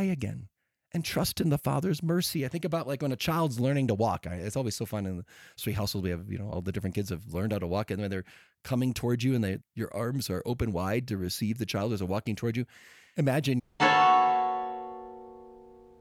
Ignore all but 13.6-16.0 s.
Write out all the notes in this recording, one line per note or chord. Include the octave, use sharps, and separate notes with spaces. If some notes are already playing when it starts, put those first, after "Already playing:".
A#3 F#4 A4 B4 C#5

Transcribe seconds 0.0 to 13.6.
again and trust in the Father's mercy. I think about like when a child's learning to walk. It's always so fun in the Sri household. We have, you know, all the different kids have learned how to walk, and when they're coming towards you and they, your arms are open wide to receive the child as they're walking toward you. Imagine